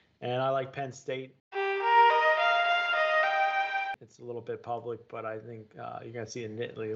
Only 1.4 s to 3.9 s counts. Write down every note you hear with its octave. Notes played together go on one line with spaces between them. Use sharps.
G4
A#4
D#5
F5
F5
D#5
G5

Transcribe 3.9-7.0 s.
It's a little bit public, but I think uh, you're going to see the Nittany